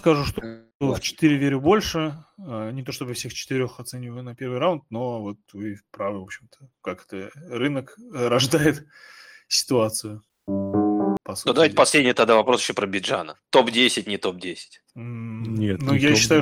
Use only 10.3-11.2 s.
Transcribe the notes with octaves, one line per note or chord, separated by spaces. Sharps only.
G2
G#2
G3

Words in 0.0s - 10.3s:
скажу, что в 4 верю больше. А, не то чтобы всех четырех оцениваю на первый раунд, но вот вы правы, в общем-то. Как это рынок рождает ситуацию,